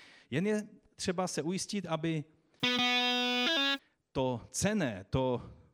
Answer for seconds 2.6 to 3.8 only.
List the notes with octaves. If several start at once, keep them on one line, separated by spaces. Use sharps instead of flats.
B3
B3
E4
C#4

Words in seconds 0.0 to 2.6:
Jen je třeba se ujistit, aby